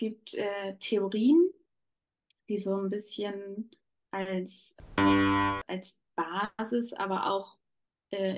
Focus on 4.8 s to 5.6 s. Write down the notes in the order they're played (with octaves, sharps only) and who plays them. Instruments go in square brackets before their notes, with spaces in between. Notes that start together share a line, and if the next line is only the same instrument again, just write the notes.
[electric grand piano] G2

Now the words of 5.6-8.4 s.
als Basis, aber auch äh,